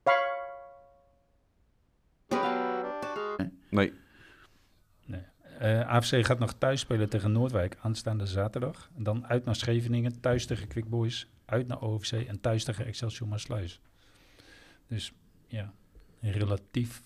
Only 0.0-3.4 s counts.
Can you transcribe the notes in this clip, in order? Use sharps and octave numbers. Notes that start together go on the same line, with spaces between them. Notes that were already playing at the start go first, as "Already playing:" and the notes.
C#5 F5 B5 C#6
F#3 G#3 B3 C#4 G4 A#4 B4
F#4 F5 G5 A5 E6
D4
F#4 A5
G#3 F5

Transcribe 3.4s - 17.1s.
Hè? Nee, Nee. Eh, AFC gaat nog thuis spelen tegen Noordwijk aanstaande zaterdag. En dan uit naar Scheveningen, thuis tegen Quick Boys, uit naar OFC en thuis tegen Excelsior Maasluis. Dus ja, relatief.